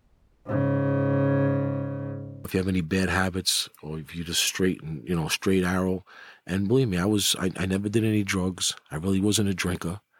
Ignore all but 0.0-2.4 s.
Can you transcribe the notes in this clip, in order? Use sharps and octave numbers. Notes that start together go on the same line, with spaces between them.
G#2 C#3